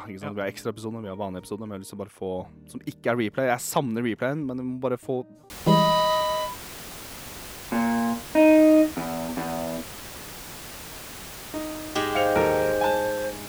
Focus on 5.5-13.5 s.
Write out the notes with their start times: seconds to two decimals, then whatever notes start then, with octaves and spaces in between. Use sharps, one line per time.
5.66 E3 G3 G#3 D#5 B5
7.72 A#2
8.35 D#4
8.97 E2
9.37 E2
11.54 D#4
11.95 G#2 G#3 G4
12.15 C5 F5 C#7 F7
12.36 D#2 A4 A#4
12.81 G#5 A5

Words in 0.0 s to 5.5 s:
Ikke sant? Ja. Vi har ekstraepisoder, vi har vanlige episoder, men jeg har lyst til å bare få Som ikke er replay. Jeg savner replayen, men jeg må bare få